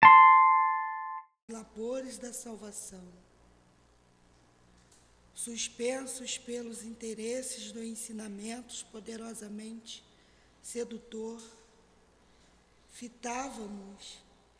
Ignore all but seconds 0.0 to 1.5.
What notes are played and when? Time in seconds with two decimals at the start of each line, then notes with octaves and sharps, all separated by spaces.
0.03 A5 C6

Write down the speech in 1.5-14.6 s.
labores da salvação suspensos pelos interesses do ensinamento poderosamente sedutor, fitávamos,